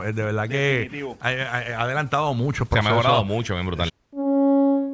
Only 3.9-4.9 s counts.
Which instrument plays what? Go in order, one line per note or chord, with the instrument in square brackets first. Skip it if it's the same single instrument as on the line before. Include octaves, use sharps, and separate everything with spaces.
[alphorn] C#4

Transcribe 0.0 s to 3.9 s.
Es de verdad que ha, adelantado mucho. Se ha mejorado mucho, bien brutal.